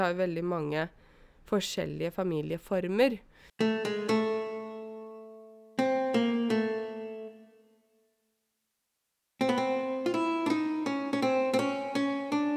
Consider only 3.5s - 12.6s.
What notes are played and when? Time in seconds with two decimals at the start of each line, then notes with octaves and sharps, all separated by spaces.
3.60 A3
3.85 G#3
4.09 A3
5.79 C4
6.14 A#3
6.50 A3
9.41 C4
9.49 B3
9.58 C4
10.06 F4
10.14 E4
10.46 D4
10.50 D#4
10.86 C#4
11.13 C#4
11.22 C4
11.54 C4
11.59 C#4
11.95 C#4
12.32 D4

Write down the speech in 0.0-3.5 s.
har veldig mange forskjellige familieformer.